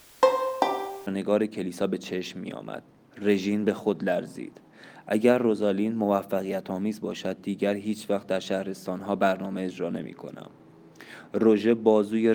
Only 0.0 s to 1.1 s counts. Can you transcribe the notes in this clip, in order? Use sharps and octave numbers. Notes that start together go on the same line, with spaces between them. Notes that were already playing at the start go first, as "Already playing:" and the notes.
C5
G4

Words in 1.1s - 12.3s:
و نگار کلیسا به چشم میآمد. رژین به خود لرزید. اگر روزالین موفقیت آمیز باشد دیگر هیچ وقت در شهرستان ها برنامه اجرا نمی کنم روژه بازوی